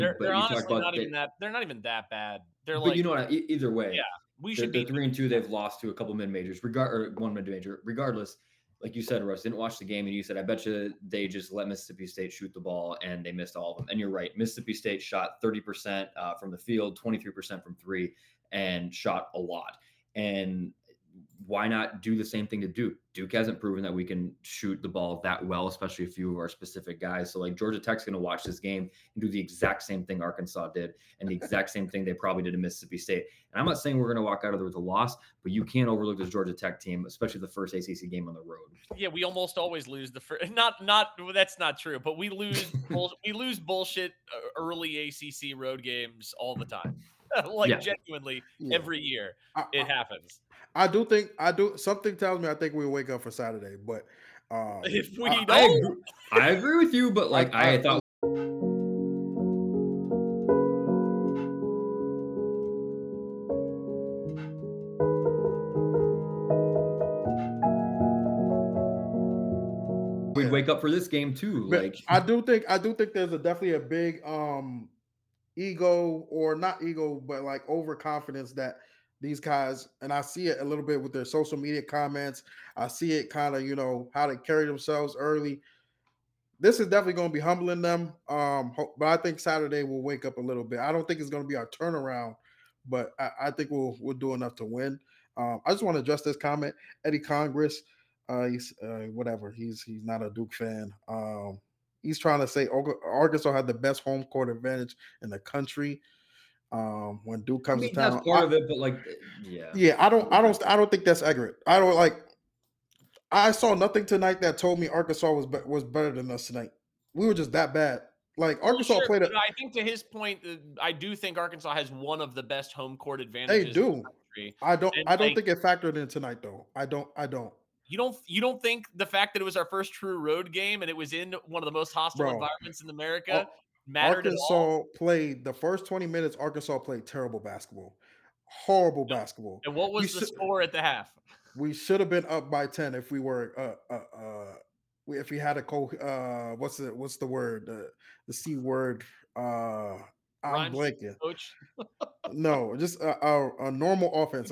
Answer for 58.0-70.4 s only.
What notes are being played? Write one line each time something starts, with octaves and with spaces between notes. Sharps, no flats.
C#3 A#4
F#3 A#3
C#3
F#3 A#3
C#3 G#4
F#3 A#3 A#4
C#3 G#4 B4
F#3 A#3
C#3
G#3
C#3
G#3
C#3
G#3
C#3 A#4 C#5
G#3
D#3
G#3
D#3 G#4 B4
A#4
G#3
A#4
G#4
D#3 G#4
A#4
G#4
G#3
D#3 B4 D#5
B4 D#5
G#3
B4 D#5
A#2 D#5 F#5
F#3 A#3 E5 G#5
A#2 D#5 F#5
D#5 F#5
F#3 A#3
C#5 E5
A#2 C#5 E5
F#3 A#3
A#2
F#3 A#3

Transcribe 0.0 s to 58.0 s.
They're, but they're you honestly about not they, even that. They're not even that bad. They're but like you know what? Either way, yeah, we should be three and two. They've lost to a couple mid majors, regard or one mid major. Regardless, like you said, Russ didn't watch the game, and you said, I bet you they just let Mississippi State shoot the ball and they missed all of them. And you're right. Mississippi State shot 30% uh, from the field, 23% from three, and shot a lot. And why not do the same thing to Duke? Duke hasn't proven that we can shoot the ball that well, especially a few of our specific guys. So like Georgia Tech's going to watch this game and do the exact same thing Arkansas did and the exact same thing they probably did in Mississippi State. And I'm not saying we're going to walk out of there with a loss, but you can't overlook this Georgia Tech team, especially the first ACC game on the road. Yeah, we almost always lose the first. Not not that's not true, but we lose bull, we lose bullshit uh, early ACC road games all the time. like yeah. genuinely yeah. every year I, it I, happens. I do think I do something tells me I think we'll wake up for Saturday, but um, if we I, don't, I agree, I agree, with you, but like I, thought